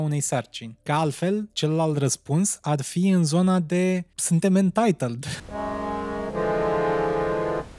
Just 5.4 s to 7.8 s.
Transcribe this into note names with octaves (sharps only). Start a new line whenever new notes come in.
F#2 G#3
D3 E3 F3 G#3